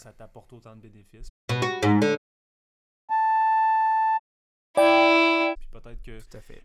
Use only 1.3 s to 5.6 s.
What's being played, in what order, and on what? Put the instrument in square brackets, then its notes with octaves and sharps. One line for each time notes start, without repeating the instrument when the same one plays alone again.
[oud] B2
F#4
G#2
D3
[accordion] A5
[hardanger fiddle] E4 [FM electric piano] D5 G5